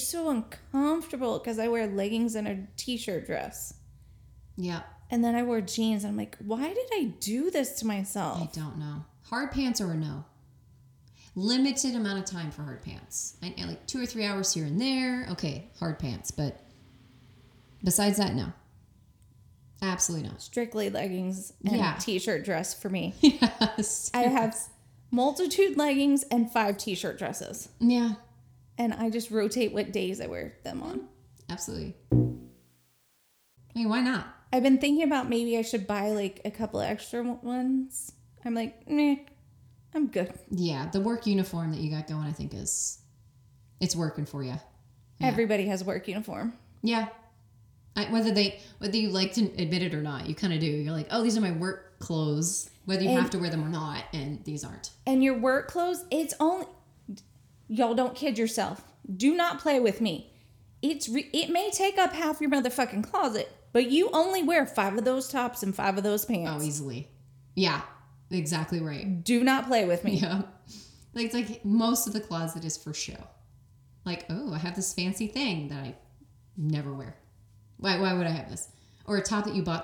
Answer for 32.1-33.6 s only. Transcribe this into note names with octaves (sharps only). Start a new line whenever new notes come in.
B1